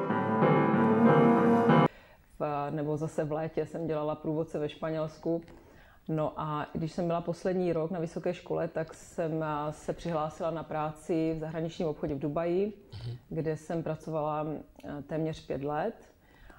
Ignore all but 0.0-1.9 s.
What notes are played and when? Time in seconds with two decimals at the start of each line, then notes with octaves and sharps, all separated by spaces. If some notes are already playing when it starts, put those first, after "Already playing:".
Already playing: E3 G3 C4
0.10 A2 A3
0.42 E3 G3 C4
0.74 A2 A#3
0.84 A3
0.96 A#3
1.05 E3 G3 C4
1.37 A2
1.69 E3 G3 C4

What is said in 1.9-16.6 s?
v, nebo zase v létě jsem dělala průvodce ve Španělsku. No a když jsem byla poslední rok na vysoké škole, tak jsem se přihlásila na práci v zahraničním obchodě v Dubaji, mhm. kde jsem pracovala téměř pět let.